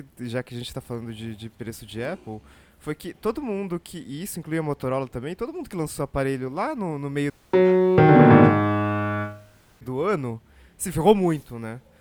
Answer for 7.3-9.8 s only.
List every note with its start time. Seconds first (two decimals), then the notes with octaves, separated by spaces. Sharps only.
7.53 F#3
7.98 D#3
8.08 D3
8.15 B2
8.19 A#2
8.30 G#2